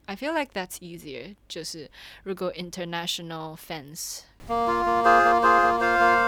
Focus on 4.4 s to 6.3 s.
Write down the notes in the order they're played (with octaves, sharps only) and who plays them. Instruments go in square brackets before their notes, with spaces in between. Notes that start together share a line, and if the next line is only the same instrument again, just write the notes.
[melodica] A#3
F4
A#3
F4 G#4 C5
A#3
F4 G#4 C5
A#3
F4 C5 F5
A#3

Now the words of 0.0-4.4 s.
I feel like that's easier. 就是 如果 international fans